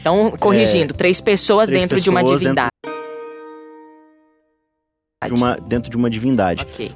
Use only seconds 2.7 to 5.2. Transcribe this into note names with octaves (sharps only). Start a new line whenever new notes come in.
D#4 A#4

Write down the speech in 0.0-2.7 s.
Então, corrigindo, três pessoas três dentro de uma pessoas divindade.